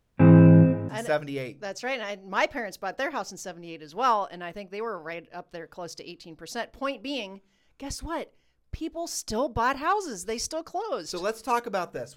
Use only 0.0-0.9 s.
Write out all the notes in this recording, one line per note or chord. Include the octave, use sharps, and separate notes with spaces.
G#2 E3 G#3 C4